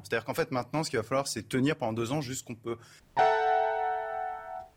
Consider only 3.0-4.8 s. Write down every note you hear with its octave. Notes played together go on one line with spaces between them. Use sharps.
A4 E5 F#5 G5 A5 A#5